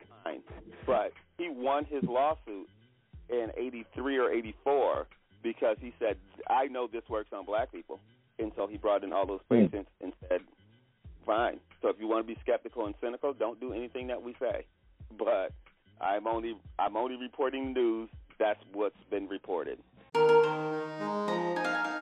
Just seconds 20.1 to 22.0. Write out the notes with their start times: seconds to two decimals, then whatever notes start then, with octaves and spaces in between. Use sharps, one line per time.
20.15 D#3 A#4
20.29 A#4
20.43 D#3 C5
20.71 D#4
21.00 G#3
21.27 F3 A#5
21.56 D#4 G#5
21.64 F5
21.74 G#5
21.84 D#4 F5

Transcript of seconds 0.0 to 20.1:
fine. But he won his lawsuit in '83 or '84 because he said, I know this works on black people. And so he brought in all those patients and said, fine. So if you want to be skeptical and cynical, don't do anything that we say. But I'm only I'm only reporting news. That's what's been reported.